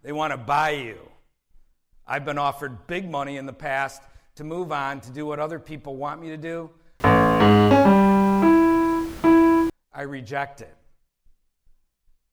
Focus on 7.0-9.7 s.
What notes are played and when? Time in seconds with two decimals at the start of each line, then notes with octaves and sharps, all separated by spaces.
7.04 A1
7.40 G#2
7.71 C#4
7.85 G3
8.42 E4
9.24 E4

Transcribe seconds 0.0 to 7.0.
They want to buy you. I've been offered big money in the past to move on to do what other people want me to do.